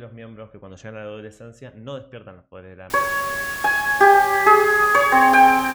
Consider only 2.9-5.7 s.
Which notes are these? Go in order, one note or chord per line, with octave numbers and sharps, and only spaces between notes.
C#5
G#5
G4
G#4
C#5
C4
G5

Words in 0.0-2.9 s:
y los miembros que cuando llegan a la adolescencia no despiertan los poderes de la